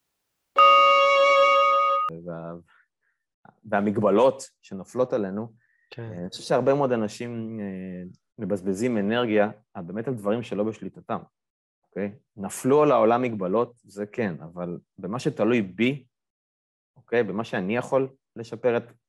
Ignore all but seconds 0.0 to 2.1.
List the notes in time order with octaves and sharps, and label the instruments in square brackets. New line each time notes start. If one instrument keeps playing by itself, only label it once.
[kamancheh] C#5 [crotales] D#6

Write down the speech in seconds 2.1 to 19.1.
וה... והמגבלות שנופלות עלינו, כן. אני חושב שהרבה מאוד אנשים אה, מבזבזים אנרגיה באמת על דברים שלא בשליטתם, אוקיי? נפלו על העולם מגבלות, זה כן, אבל במה שתלוי בי, אוקיי? במה שאני יכול לשפר את